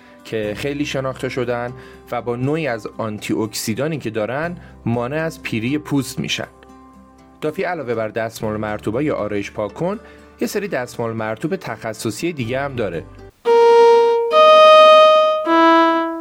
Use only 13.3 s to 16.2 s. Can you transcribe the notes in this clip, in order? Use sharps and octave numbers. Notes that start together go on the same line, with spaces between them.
A#4
D#5
E4